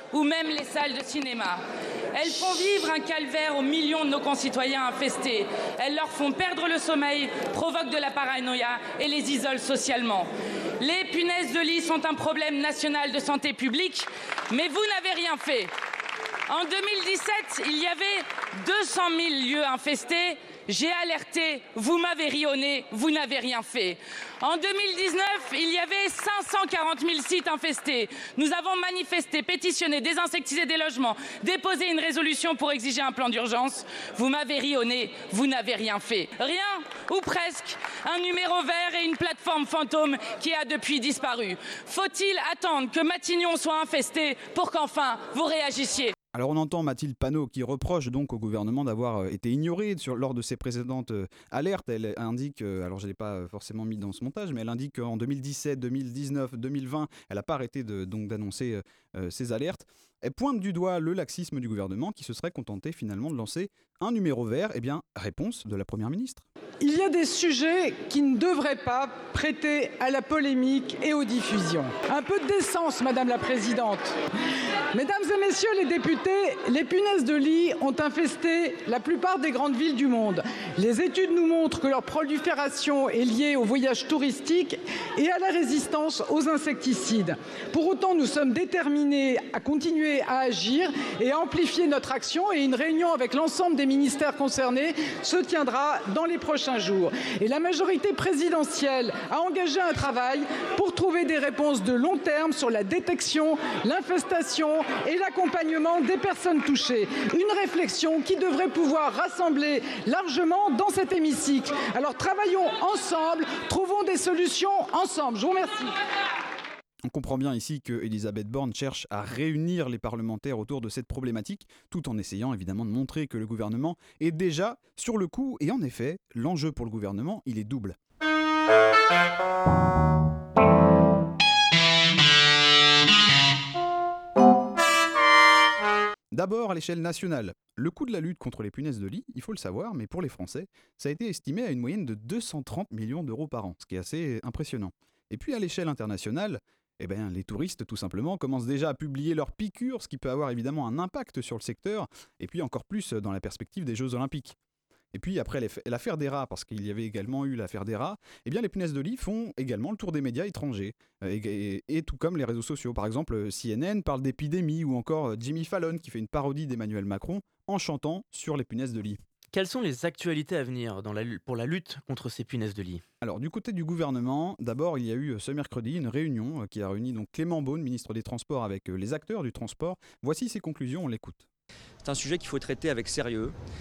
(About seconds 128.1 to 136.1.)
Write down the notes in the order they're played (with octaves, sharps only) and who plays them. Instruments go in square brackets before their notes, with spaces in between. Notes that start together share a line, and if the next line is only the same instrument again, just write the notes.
[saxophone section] D#4
A2
A4
F3
[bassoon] F#3
[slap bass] F2 A#2 D#3
D#2
[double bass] F2 E3 [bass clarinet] G3 [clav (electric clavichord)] A3 C4
[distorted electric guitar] G#5
E3
D3
G#3
C#3
[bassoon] F4
[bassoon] C3 [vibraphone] G#3 B3 F#5
[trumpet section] E4 D5
D#4 A#4 D5 C6
G#3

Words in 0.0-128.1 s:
ou même les salles de cinéma. Elles font vivre un calvaire aux millions de nos concitoyens infestés. Elles leur font perdre le sommeil, provoquent de la paranoïa et les isolent socialement. Les punaises de lit sont un problème national de santé publique, mais vous n'avez rien fait. En 2017, il y avait 200 000 lieux infestés J'ai alerté, vous m'avez rionné, vous n'avez rien fait. En 2019, il y avait 540 000 sites infestés. Nous avons manifesté, pétitionné, désinsectisé des logements, déposé une résolution pour exiger un plan d'urgence. Vous m'avez rionné, vous n'avez rien fait. Rien, ou presque, un numéro vert et une plateforme fantôme qui a depuis disparu. Faut-il attendre que Matignon soit infesté pour qu'enfin vous réagissiez? Alors on entend Mathilde Panot qui reproche donc au gouvernement d'avoir euh, été ignoré lors de ses précédentes euh, alertes. Elle indique, euh, alors je ne l'ai pas forcément mis dans ce montage, mais elle indique qu'en 2017, 2019, 2020, elle n'a pas arrêté de, donc d'annoncer ses alertes. Elle pointe du doigt le laxisme du gouvernement qui se serait contenté finalement de lancer un numéro vert. Eh bien, réponse de la Première ministre. Il y a des sujets qui ne devraient pas prêter à la polémique et aux diffusions. Un peu de décence, Madame la Présidente. Mesdames et Messieurs les députés, les punaises de lit ont infesté la plupart des grandes villes du monde. Les études nous montrent que leur prolifération est liée au voyage touristique et à la résistance aux insecticides. Pour autant, nous sommes déterminés à continuer à agir et à amplifier notre action et une réunion avec l'ensemble des ministères concernés se tiendra dans les prochains jours. Et la majorité présidentielle a engagé un travail pour trouver des réponses de long terme sur la détection, l'infestation et l'accompagnement des personnes touchées. Une réflexion qui devrait pouvoir rassembler largement dans cet hémicycle. Alors travaillons ensemble, trouvons des solutions ensemble. Je vous remercie. On comprend bien ici que Elisabeth Borne cherche à réunir les parlementaires autour de cette problématique, tout en essayant évidemment de montrer que le gouvernement est déjà sur le coup. Et en effet, l'enjeu pour le gouvernement, il est double.